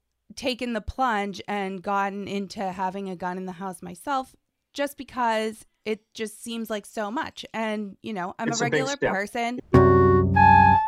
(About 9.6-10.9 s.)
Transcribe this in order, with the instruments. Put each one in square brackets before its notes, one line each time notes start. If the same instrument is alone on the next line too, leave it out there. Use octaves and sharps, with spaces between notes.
[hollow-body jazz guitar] C2 F#2 C3 [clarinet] F#4
[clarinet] G#5 [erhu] A5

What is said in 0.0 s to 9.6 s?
taken the plunge and gotten into having a gun in the house myself just because it just seems like so much. And, you know, I'm It's a a regular step. person.